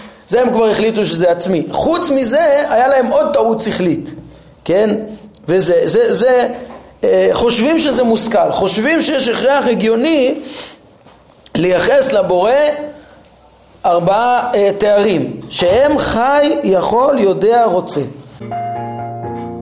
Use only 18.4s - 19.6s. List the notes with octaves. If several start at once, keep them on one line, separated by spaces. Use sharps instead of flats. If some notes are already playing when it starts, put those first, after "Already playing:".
Already playing: A#2 G#3
F5
A#2 G#3 G#5
F5
F2 F3 A#3 G#5